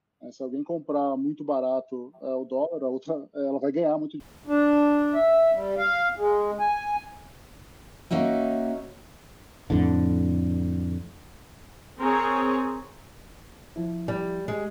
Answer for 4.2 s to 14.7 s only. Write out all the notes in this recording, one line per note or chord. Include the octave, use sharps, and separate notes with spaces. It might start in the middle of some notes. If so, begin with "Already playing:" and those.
D4
E5
G3
F5
G#3
G#5
A#3 C#4 D#4 F#4 E5
F2 A2 D3
C4 G#4 A#4 C#5
F3 E4
G3
G#3 G4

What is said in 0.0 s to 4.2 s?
É, se alguém comprar muito barato é, o dólar, a outra, ela vai ganhar muito